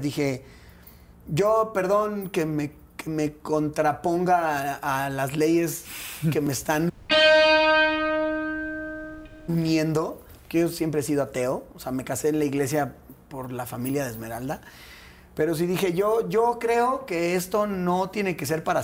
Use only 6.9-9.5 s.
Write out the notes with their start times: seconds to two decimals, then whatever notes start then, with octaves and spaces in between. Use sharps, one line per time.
7.11 D#4 D#5